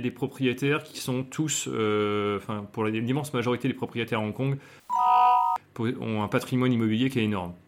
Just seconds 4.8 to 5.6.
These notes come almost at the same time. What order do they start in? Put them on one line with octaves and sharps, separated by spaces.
B5 A#5 F#5 D#6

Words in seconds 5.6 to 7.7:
ont un patrimoine immobilier qui est énorme.